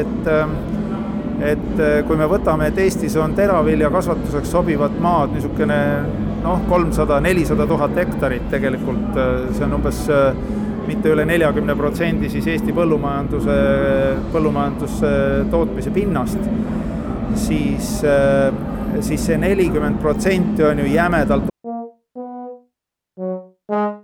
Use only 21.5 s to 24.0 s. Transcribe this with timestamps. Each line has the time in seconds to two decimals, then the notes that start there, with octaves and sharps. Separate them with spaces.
21.65 A#3
22.16 B3
23.18 F#3
23.69 G#3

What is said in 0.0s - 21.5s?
et et kui me võtame, et Eestis on teraviljakasvatuseks sobivat maad niisugune noh, kolmsada, nelisada tuhat hektarit tegelikult, see on umbes mitte üle neljakümne protsendi siis Eesti põllumajanduse, põllumajandustootmise pinnast, siis, siis see nelikümmend protsenti on ju jämedalt